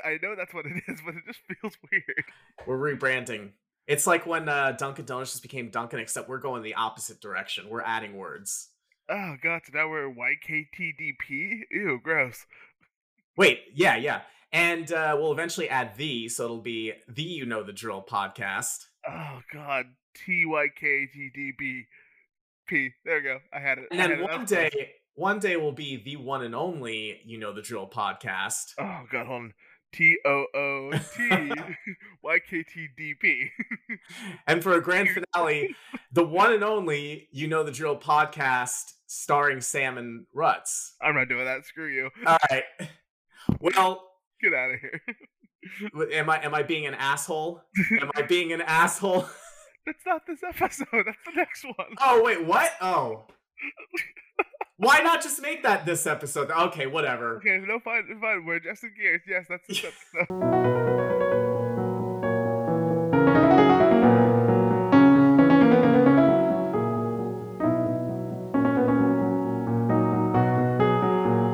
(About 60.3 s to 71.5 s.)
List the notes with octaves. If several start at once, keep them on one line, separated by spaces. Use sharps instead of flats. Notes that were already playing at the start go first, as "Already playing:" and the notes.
Already playing: F#3
B2 E4
F#4
B2 B4
A#4
F#3 B4
C#5
F#3 B4
C#5
A#2 B4
A#2
F#3
F#3
A#2 C#5
A#2
E3
E3
C#3 A#4
C#4
C#3 D#4
E4
F#4
F#3 G#4
F#4
F#3 E4
A#3
A#2 B3
A#2
F#3
F#3
C#3 C#4
C#3
E3 C#4
C#4
E3 A#3
B3
C#3 A#3
B3
C#3 C#4
E4
F#3
F#3
A#2 G#4
A#2
F#3
F#3
D#4
B2 E4
B2
F#3
F#3
A#2 C#4
C#4
A#2 B3
C#4
F#3
F#3
A#2
A#2
F#3 D#4
F#3
B2 F#4
B2
F#3 G#4
F#3
A#2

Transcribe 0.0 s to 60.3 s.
I know that's what it is, but it just feels weird. We're rebranding. It's like when uh, Dunkin' Donuts just became Dunkin', except we're going the opposite direction. We're adding words. Oh god, so now we're YKTDP. Ew, gross. Wait, yeah, yeah. And uh, we'll eventually add the, so it'll be the You Know the Drill podcast. Oh god, TYKTDP. P. There we go. I had it. And then one close. day, one day will be the one and only You Know the Drill podcast. Oh god, hold on. T O O T Y K T D P. And for a grand finale, the one and only You Know the Drill podcast starring Sam and Ruts. I'm not doing that. Screw you. All right. Well, Get out of here. am I am I being an asshole? Am I being an asshole? That's not this episode. That's the next one. Oh wait, what? Oh. Why not just make that this episode? Okay, whatever. Okay, no, fine, fine. We're adjusting gears. Yes, that's this episode.